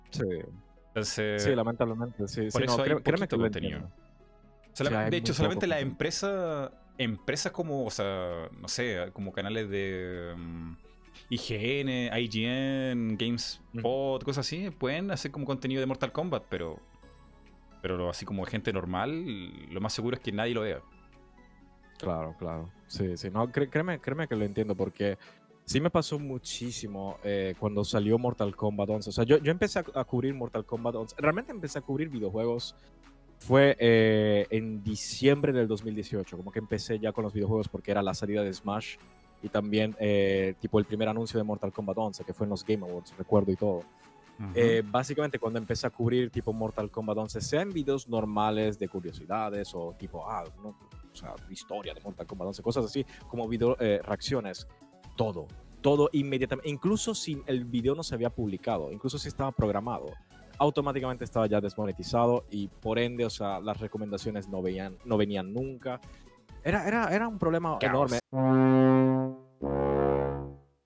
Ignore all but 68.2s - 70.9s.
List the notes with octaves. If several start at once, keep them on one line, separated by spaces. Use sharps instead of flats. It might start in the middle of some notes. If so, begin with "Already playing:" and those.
C3
C#2